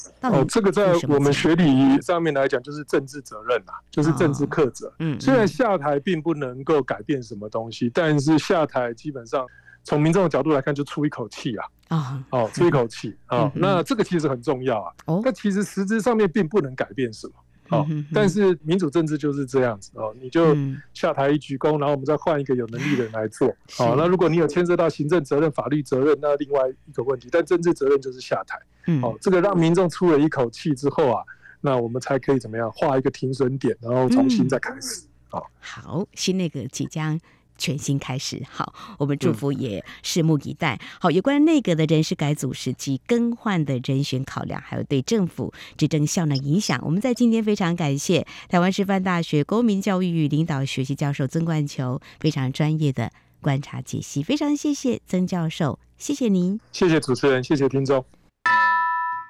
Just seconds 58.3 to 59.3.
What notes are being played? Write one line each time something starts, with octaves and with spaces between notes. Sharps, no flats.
B5 E6 A6